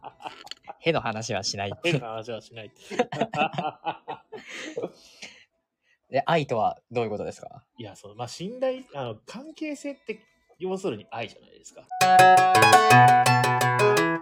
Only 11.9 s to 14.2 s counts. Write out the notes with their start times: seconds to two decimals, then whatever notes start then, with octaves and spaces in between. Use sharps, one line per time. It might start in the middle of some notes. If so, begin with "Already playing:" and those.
Already playing: F#5
12.01 F#3
12.19 F#3
12.37 F#3
12.55 A2
12.62 G#5
12.72 A3 F#5
12.90 B2
13.08 B2
13.26 B2 A5
13.44 B2
13.61 B2
13.79 G#3
13.97 E3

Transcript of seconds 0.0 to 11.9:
への話はしないって変な話はしない。で、愛とはどういうことですか？いや、その、まあ、信頼、あの、関係性って要するに愛じゃないですか。